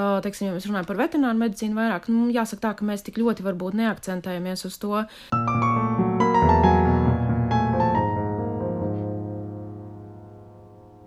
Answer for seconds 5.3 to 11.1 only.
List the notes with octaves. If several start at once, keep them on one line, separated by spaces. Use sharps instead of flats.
A#2 E6
D6
A#2
C#6
A3
F#3
A#3 B5
A#5
E2
A5
F#3 G#5
B2
A#2
A#2
A3 G#5
F3
A5
G#2 A#5
G#2
A#3
F3
G#2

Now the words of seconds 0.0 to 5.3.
teiksim, ja mēs runājam par veterināru medicīnu vairāk, nu, jāsaka tā, ka mēs tik ļoti varbūt neakcentējamies uz to,